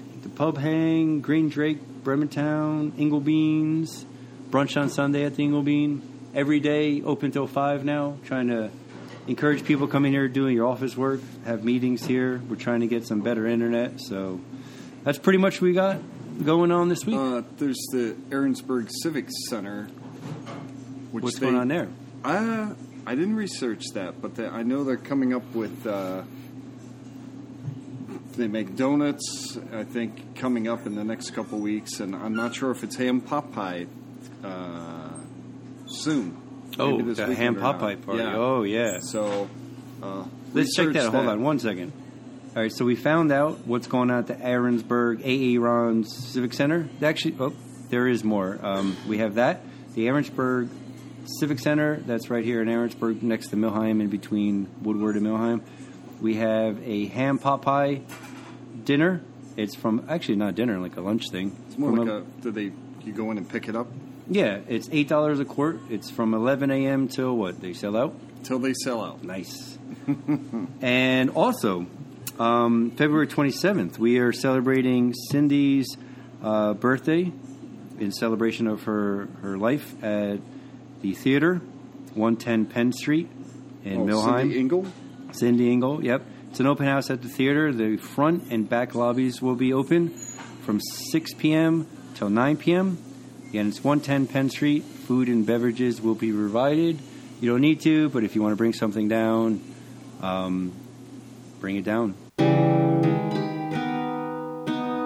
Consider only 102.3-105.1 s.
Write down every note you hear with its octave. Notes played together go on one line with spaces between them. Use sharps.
C#3 E3 G3 E4
D#3 G#3
G4 B5
B3 A#4 B4
B3 D#4 B4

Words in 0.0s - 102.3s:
the pub hang, Green Drake, Bremertown, Inglebeans, brunch on Sunday at the Inglebean. Every day open till five now. Trying to encourage people coming here doing your office work. Have meetings here. We're trying to get some better internet. So that's pretty much what we got going on this week. Uh, there's the Aaronsburg Civic Center. Which What's they- going on there? Uh, I didn't research that, but they, I know they're coming up with. Uh, they make donuts, I think, coming up in the next couple weeks, and I'm not sure if it's ham pot pie uh, soon. Oh, Maybe this the ham pot pie party. Yeah. Oh, yeah. So uh, Let's check research that. Hold on one second. All right, so we found out what's going on at the Aaronsburg A.A. Ron's Civic Center. Actually, oh, there is more. Um, we have that. The Aaronsburg Civic Center, that's right here in Aaronsburg, next to Millheim, in between Woodward and Millheim. We have a ham pot pie dinner. It's from actually not dinner, like a lunch thing. It's more From like a. Do they? You go in and pick it up yeah. It's eight dollars a quart. It's from 11 a.m. till what they sell out. till they sell out. Nice. and also, um, February 27th, we are celebrating Cindy's uh, birthday in celebration of her, her life at the theater, 110 Penn Street in Oh, Millheim. Cindy Engel. Cindy Engel, yep. It's an open house at the theater. The front and back lobbies will be open from 6 p.m. till 9 p.m. Again, it's 110 Penn Street. Food and beverages will be provided. You don't need to, but if you want to bring something down, um, bring it down.